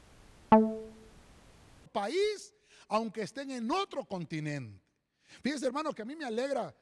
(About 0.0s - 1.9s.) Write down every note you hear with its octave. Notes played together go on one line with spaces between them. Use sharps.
A3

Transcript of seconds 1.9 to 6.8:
país, aunque estén en otro continente. Fíjense, hermanos, que a mí me alegra,